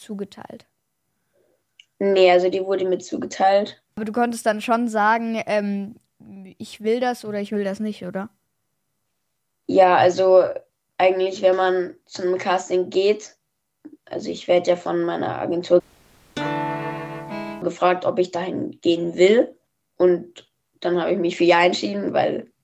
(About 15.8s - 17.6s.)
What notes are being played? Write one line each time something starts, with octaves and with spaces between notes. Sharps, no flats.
D3 E3 A3 D4
G#3 E4